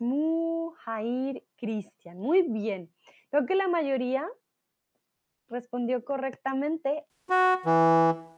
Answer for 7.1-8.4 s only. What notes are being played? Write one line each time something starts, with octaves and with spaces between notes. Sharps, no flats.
F#4
E3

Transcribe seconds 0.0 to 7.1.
Mu, Jair, Cristian. Muy bien. Creo que la mayoría respondió correctamente.